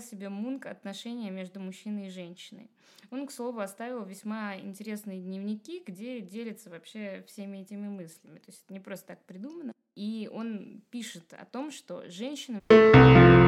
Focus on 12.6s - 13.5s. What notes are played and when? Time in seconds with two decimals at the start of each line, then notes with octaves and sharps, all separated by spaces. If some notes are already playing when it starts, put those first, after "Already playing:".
12.70 A3
12.94 C2
13.15 F3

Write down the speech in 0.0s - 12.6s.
себе Мунк отношения между мужчиной и женщиной. Он, к слову, оставил весьма интересные дневники, где делится вообще всеми этими мыслями. То есть это не просто так придумано. И он пишет о том, что женщина